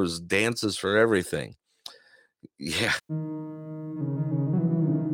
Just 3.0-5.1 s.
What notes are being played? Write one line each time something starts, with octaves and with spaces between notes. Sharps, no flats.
D#3
D#3
C#3
D#3
C#3
D#3
F#3
E3
E3
D#3
C#3
D#3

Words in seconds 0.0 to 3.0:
was dances for everything. Yeah,